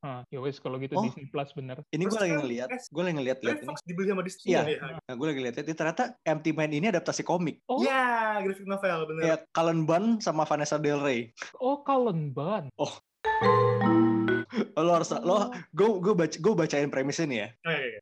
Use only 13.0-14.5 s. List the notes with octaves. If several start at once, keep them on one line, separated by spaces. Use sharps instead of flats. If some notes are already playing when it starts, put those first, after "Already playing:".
A4 A5 A6
A#2 G3 G#4 B4 C6
G3 A#3 E4
F#4